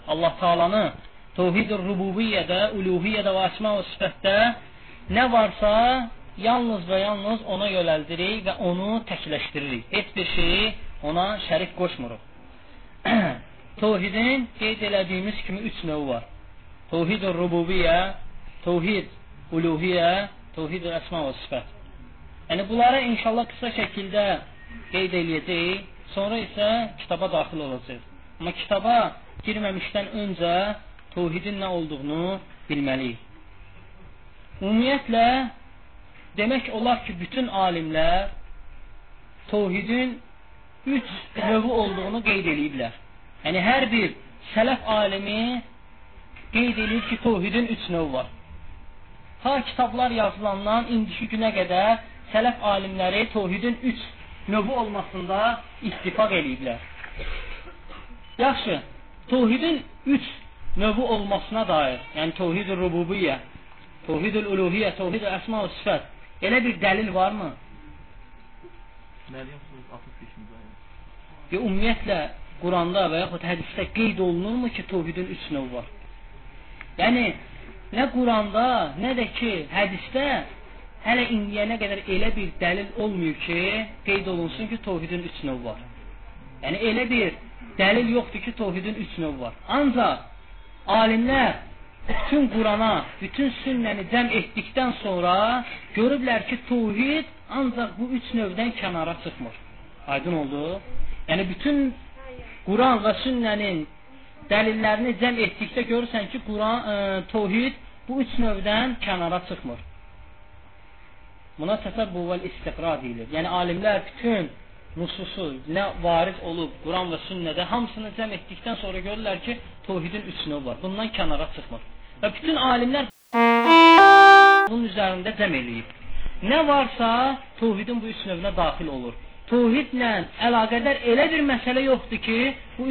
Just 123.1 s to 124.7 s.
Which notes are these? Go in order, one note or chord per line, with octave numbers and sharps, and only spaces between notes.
A#3
E4
G4